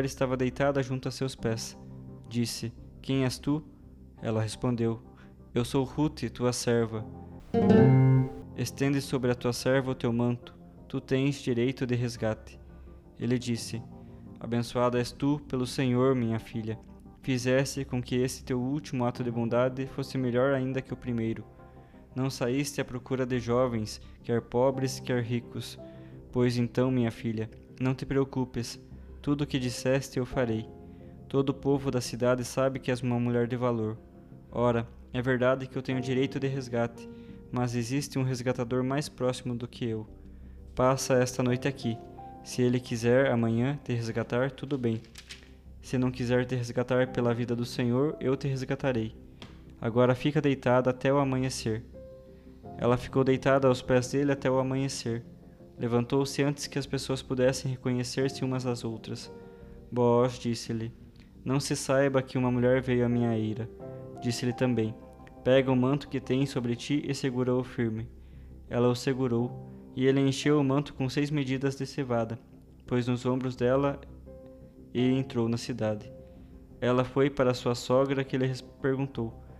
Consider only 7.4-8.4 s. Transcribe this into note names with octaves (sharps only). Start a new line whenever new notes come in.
A#3
G#3
A3
C3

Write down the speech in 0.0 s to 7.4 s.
estava deitada junto a seus pés. Disse: Quem és tu? Ela respondeu: Eu sou Ruth, tua serva.